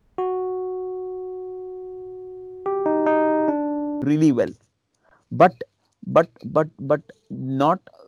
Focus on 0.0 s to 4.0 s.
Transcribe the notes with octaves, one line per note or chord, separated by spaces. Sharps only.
F#4
G4
D#4
D#4
D4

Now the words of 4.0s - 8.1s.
really well. But but but but not